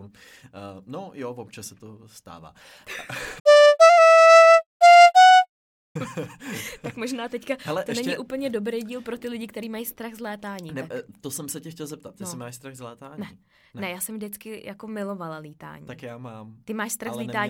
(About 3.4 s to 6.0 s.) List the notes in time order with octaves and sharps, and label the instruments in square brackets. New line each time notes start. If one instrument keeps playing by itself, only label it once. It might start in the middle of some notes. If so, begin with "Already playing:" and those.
[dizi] D5
E5
F5
E5
F5
F#5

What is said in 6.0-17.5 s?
Tak možná teďka Hele, to ještě- není úplně dobrý díl pro ty lidi, kteří mají strach z létání. Ne, tak... eh, to jsem se tě chtěl zeptat, ty No. jsi máš strach z létání? Ne. Ne. já jsem vždycky jako milovala lítání. Tak já mám. Ty máš strach z ale lítání?